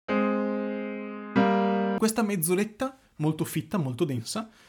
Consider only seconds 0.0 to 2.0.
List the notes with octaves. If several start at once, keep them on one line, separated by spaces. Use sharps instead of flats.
G#3 C4
G3 A#3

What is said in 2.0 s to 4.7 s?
questa mezz'oretta molto fitta, molto densa,